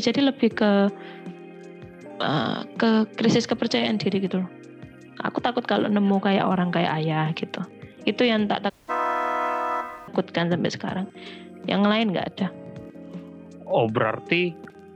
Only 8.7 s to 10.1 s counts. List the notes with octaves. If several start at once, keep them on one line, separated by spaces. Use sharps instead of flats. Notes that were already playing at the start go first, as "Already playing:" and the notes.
B3 D#4 F4 E5